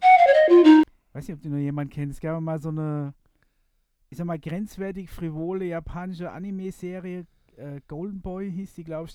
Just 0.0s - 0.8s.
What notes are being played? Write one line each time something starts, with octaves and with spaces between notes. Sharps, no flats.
F#5
F5
C#5
D#5
F4
D#4